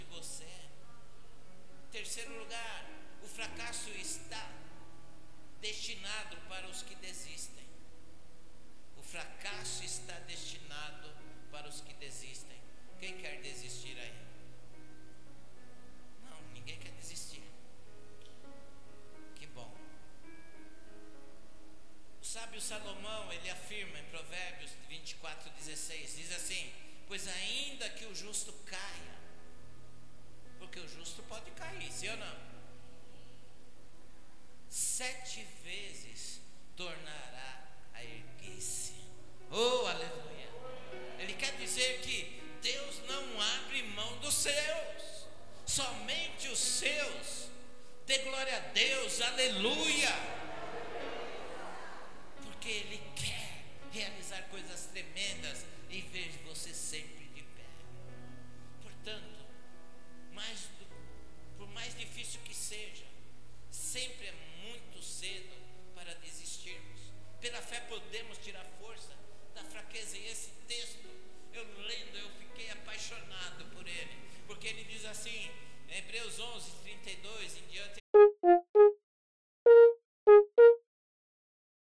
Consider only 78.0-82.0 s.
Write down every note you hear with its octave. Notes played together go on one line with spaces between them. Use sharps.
G#4
F4
G#4
A#4
G#4
A#4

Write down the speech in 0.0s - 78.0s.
você. Terceiro lugar, o fracasso está destinado para os que desistem. fracasso está destinado para os que desistem. Quem quer desistir aí? Não, ninguém quer desistir. Que bom. O sábio Salomão, ele afirma em Provérbios 24, 16, diz assim: Pois ainda que o justo caia, porque o justo pode cair, sim ou não? Sete vezes tornará a erguer-se. Oh, aleluia! Ele quer dizer que Deus não abre mão dos seus, somente os seus. Dê glória a Deus, aleluia! Porque Ele quer realizar coisas tremendas e ver você sempre de pé. Portanto, mais do, por mais difícil que seja, sempre é muito cedo para desistirmos. Pela fé podemos tirar força da fraqueza. E esse texto, eu lendo, eu fiquei apaixonado por ele. Porque ele diz assim, em Hebreus 11, 32 em diante,